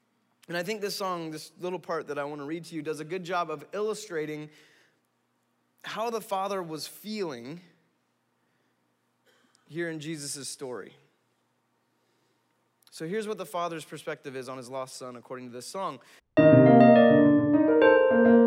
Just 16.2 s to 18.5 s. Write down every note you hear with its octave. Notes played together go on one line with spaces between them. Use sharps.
D#3 D#5
C3
A#3 F5
A#3 D#5
A#3 D5
D3
D3
D3
D#4
A#4
A4 C5
A4
A#3
A#3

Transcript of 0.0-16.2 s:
And I think this song, this little part that I want to read to you, does a good job of illustrating how the father was feeling here in Jesus' story. So here's what the father's perspective is on his lost son, according to this song.